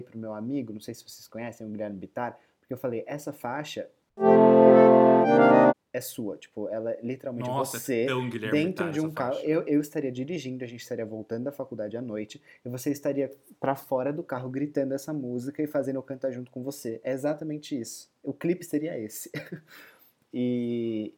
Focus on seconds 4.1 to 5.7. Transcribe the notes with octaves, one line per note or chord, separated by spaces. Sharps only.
C3 F3 A3 G4
G4
A4
C3 D#3 A#3 D4 G5
F5
D#5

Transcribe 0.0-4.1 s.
pro meu amigo, não sei se vocês conhecem, o Guilherme Bittar, porque eu falei, essa faixa